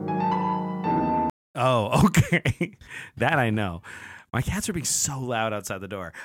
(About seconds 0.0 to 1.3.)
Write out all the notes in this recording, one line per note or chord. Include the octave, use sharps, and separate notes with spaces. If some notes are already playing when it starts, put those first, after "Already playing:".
Already playing: G#2 D#3 F#3
G#5
A5
B5
D#2 C#3 E3 B3 D#4 A5